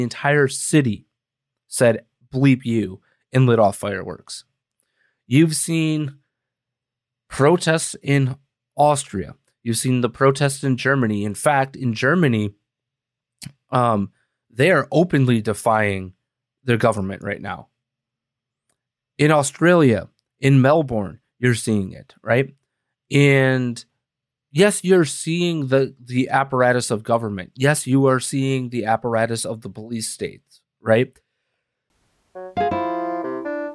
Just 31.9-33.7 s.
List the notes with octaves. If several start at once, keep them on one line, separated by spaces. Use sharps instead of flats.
F#3
F4 G#4 F5
F3 E4
C3
D4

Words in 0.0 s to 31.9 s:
entire city said bleep you and lit off fireworks. You've seen protests in Austria. You've seen the protests in Germany. In fact, in Germany, um, they are openly defying their government right now. In Australia, in Melbourne, you're seeing it, right? And yes, you're seeing the the apparatus of government. Yes, you are seeing the apparatus of the police states, right?